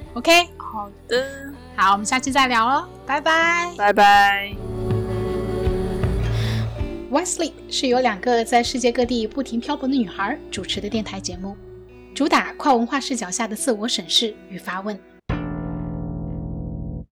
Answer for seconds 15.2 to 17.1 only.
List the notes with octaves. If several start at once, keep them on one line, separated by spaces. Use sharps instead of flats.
E1 A1 D4